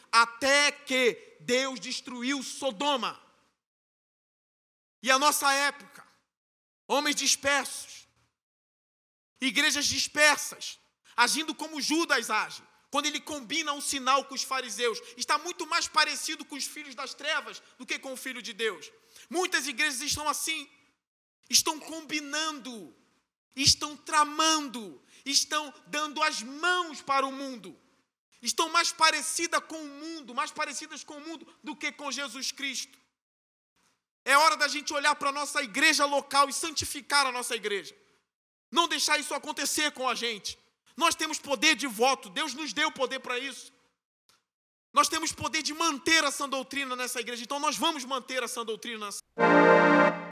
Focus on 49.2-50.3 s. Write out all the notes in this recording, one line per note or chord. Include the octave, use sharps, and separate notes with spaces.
F3 G#3 A#3 D4 A#4 C5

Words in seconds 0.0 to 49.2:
até que Deus destruiu Sodoma. E a nossa época, Homens dispersos. Igrejas dispersas, agindo como Judas age, quando ele combina um sinal com os fariseus. Está muito mais parecido com os filhos das trevas do que com o filho de Deus. Muitas igrejas estão assim, estão combinando, estão tramando, estão dando as mãos para o mundo. Estão mais parecidas com o mundo, mais parecidas com o mundo do que com Jesus Cristo. É hora da gente olhar para a nossa igreja local e santificar a nossa igreja. Não deixar isso acontecer com a gente. Nós temos poder de voto, Deus nos deu poder para isso. Nós temos poder de manter a sã doutrina nessa igreja, então nós vamos manter a sã doutrina